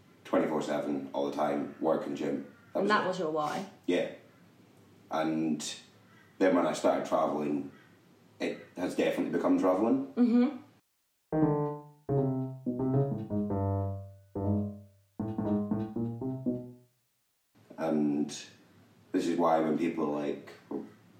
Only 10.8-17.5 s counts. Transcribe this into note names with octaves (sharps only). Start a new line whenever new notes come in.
D#3
D3
C#3
C3
B2
C3
C#3
A2
G#2
G2
G2
G#2
A2
A2
G#2
A2
A#2
C3
B2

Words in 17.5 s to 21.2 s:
And this is why when people are like, well,